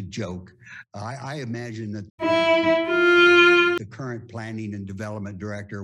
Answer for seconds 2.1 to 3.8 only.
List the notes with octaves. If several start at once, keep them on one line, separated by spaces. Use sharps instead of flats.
E4
F4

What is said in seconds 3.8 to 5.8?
the current planning and development director